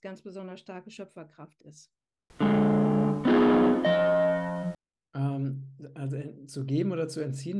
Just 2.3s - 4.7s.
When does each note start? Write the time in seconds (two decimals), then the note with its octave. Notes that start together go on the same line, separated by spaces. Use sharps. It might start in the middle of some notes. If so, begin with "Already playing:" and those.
2.40 D3 G#3
3.25 B3 C4 D#4 F4 G#4
3.85 F3 D#5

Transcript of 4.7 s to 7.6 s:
Ähm, also zu geben oder zu entziehen,